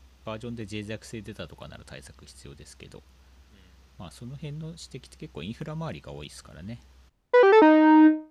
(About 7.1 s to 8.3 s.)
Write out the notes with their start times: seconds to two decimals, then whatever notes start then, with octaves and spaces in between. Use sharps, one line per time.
7.33 B4
7.43 G4
7.52 A4
7.62 D#4